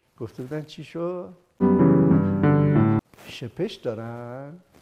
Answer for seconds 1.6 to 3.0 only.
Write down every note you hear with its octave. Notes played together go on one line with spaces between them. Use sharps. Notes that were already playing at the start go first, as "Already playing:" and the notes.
Already playing: F#2 G3 B3
C#3 E3
G2
D3
A2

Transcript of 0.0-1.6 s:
گفته بودن چی شد